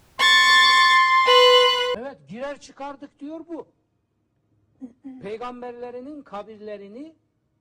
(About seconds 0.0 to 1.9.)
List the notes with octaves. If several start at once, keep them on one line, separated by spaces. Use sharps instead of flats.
C6 C#6 A6
B4 F#6